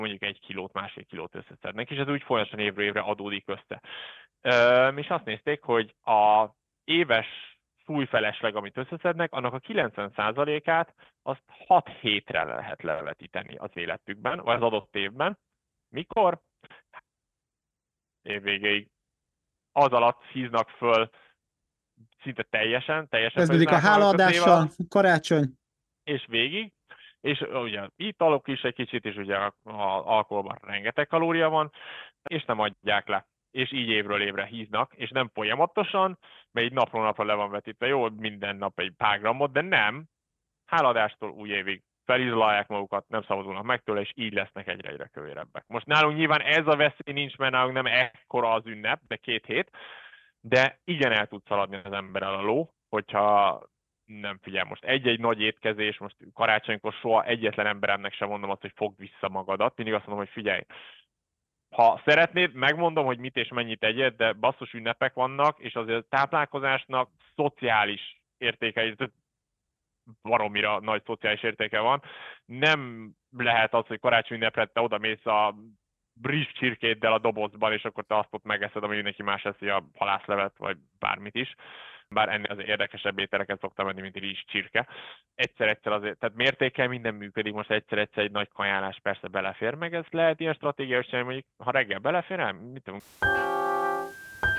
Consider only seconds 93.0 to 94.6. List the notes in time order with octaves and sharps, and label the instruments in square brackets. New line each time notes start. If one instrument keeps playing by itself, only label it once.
[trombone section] F3 C#4 G4 [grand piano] G6
[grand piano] G6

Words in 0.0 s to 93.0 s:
mondjuk egy kilót, másfél kilót összeszednek, és ez úgy folyamatosan évről évre adódik össze. És azt nézték, hogy a éves súlyfelesleg, amit összeszednek, annak a 90%-át azt 6 hétre lehet levetíteni az életükben, vagy az adott évben. Mikor? Év végéig. Az alatt híznak föl szinte teljesen, teljesen. Kezdődik a hálaadással, karácsony. És végig. És ugye italok is egy kicsit, és ugye a alkoholban rengeteg kalória van, és nem adják le és így évről évre híznak, és nem folyamatosan, mert így napról napra le van vetítve, jó, minden nap egy pár grammot, de nem, háladástól új évig felizolálják magukat, nem szabadulnak meg tőle, és így lesznek egyre-egyre kövérebbek. Most nálunk nyilván ez a veszély nincs, mert nálunk nem ekkora az ünnep, de két hét, de igen el tud szaladni az ember el a ló, hogyha nem figyel. Most egy-egy nagy étkezés, most karácsonykor soha egyetlen emberemnek sem mondom azt, hogy fogd vissza magadat, mindig azt mondom, hogy figyelj, ha szeretnéd, megmondom, hogy mit és mennyit egyed, de basszus ünnepek vannak, és azért a táplálkozásnak szociális értékei, baromira nagy szociális értéke van. Nem lehet az, hogy karácsony ünnepre te oda mész a brizs csirkéddel a dobozban, és akkor te azt ott megeszed, ami mindenki más eszi a halászlevet, vagy bármit is bár ennél az érdekesebb ételeket szoktam menni, mint rizs, csirke. Egyszer-egyszer azért, tehát mértékkel minden működik, most egyszer-egyszer egy nagy kajálás persze belefér, meg ez lehet ilyen stratégiai hogy mondjuk, ha reggel belefér, nem, mit tudom,